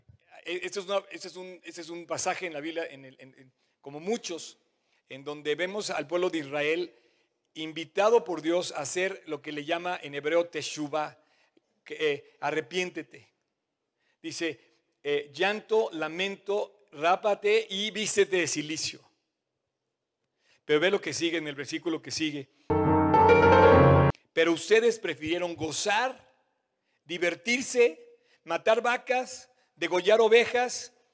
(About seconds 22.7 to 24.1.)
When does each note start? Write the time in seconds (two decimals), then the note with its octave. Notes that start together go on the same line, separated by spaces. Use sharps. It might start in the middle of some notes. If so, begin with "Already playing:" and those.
Already playing: F#2 D#3 A4
22.85 F#2 D#3
23.14 F#2 D#3 A4
23.29 A#4
23.42 F#2 D#3 A#4
23.52 A4 C5
23.62 A#4 C#5
23.72 F2 C#3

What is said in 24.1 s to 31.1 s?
Pero ustedes prefirieron gozar, divertirse, matar vacas, degollar ovejas,